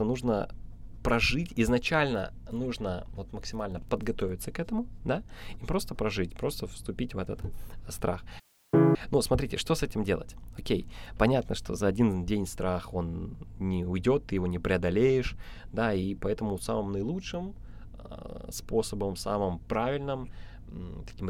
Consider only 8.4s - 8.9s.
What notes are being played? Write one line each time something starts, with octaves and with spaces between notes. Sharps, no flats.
C#3 E3